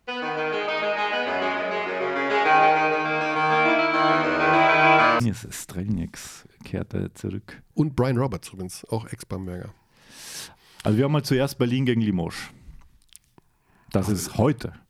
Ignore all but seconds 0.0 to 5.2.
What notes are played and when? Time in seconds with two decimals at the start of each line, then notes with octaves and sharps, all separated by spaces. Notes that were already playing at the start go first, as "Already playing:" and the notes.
0.08 B3
0.22 D#3
0.37 D#3
0.52 G#3
0.68 D#4
0.83 G#3
0.97 G#3
1.12 B3
1.27 F#2
1.41 G#3
1.56 F#2
1.71 G#3
1.86 F#2
2.01 C#3
2.15 C#3
2.30 G#3
2.45 D#3
2.60 D#3
2.76 D#3
2.90 D#3
3.05 A#3
3.20 D#3
3.35 D#3
3.50 A#3
3.65 E4
3.79 E4
3.94 D#3
4.09 E2
4.23 E2
4.39 D#3
4.53 E4
4.69 D#3
4.83 E4
4.98 A#2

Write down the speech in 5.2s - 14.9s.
Janis Strelnieks kehrte zurück. Und Brian Roberts übrigens, auch Ex-Bamberger. Also wir haben mal zuerst Berlin gegen Limoges. Das ist heute.